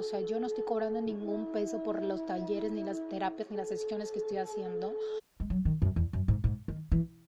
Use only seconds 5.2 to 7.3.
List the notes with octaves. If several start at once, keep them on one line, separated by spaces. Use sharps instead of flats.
G#3
F#3
D#3
F#2
E2
F#2
G#2
G#2
D#3
E3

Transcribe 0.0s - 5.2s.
O sea, yo no estoy cobrando ningún peso por los talleres, ni las terapias, ni las sesiones que estoy haciendo.